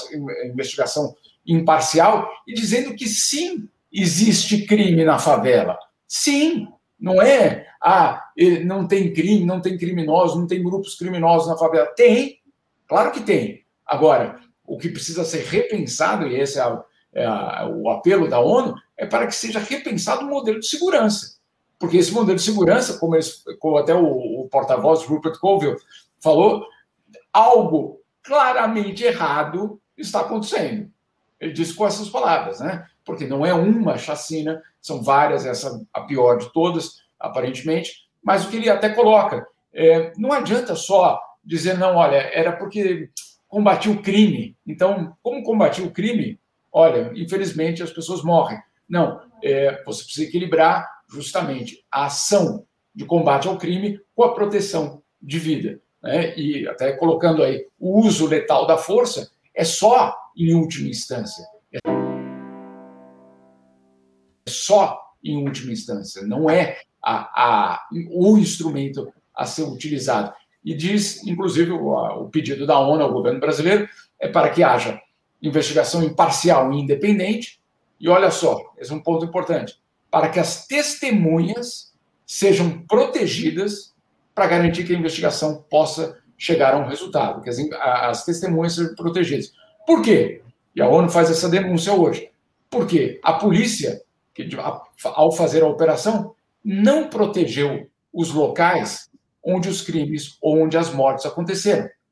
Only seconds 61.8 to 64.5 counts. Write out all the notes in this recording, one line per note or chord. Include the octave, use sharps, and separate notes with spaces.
C3 G3 D#4 E4 B4